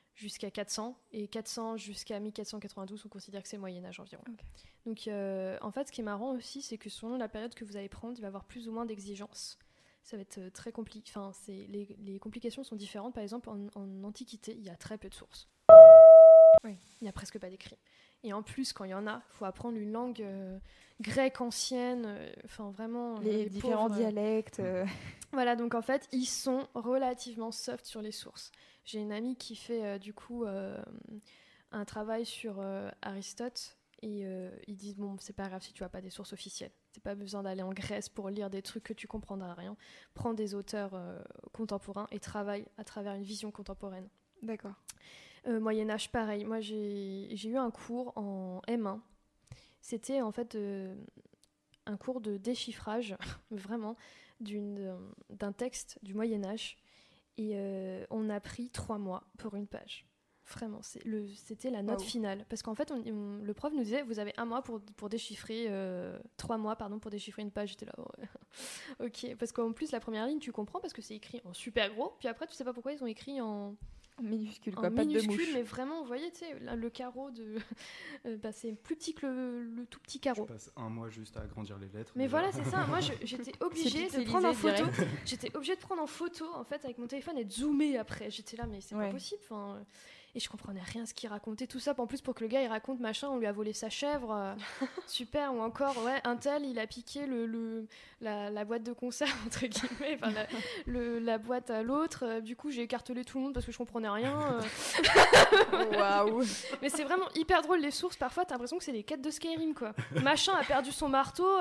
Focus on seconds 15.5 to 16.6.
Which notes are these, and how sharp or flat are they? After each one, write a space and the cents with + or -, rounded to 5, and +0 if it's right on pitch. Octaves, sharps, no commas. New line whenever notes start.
E5 -30